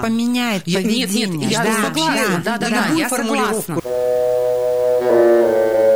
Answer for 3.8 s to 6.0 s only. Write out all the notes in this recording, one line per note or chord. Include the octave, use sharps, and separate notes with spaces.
B2
B2
A#2
A2
A2